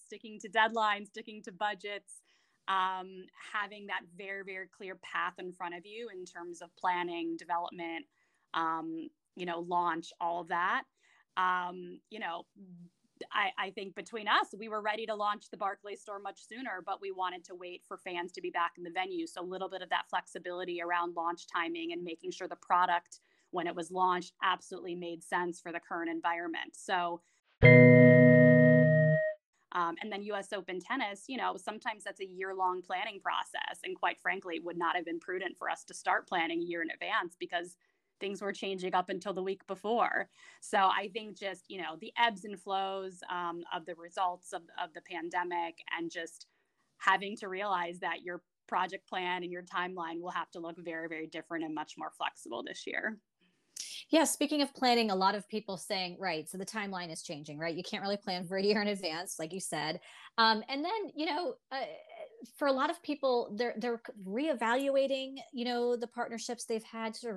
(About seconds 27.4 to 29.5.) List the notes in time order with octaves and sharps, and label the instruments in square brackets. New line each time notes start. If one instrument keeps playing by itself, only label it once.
[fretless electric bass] B2 [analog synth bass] D#3 [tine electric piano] B3 B4 C7 [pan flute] D#5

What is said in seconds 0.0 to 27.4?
Sticking to deadlines, sticking to budgets, um, having that very very clear path in front of you in terms of planning, development, um, you know, launch, all of that um, you know, I, I, think between us, we were ready to launch the Barclays store much sooner, but we wanted to wait for fans to be back in the venue. So a little bit of that flexibility around launch timing and making sure the product, when it was launched, absolutely made sense for the current environment. So,